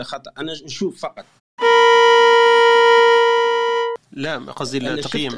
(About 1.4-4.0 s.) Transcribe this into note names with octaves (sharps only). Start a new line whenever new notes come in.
A#4 B5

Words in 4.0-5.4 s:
لا قصدي التقييم.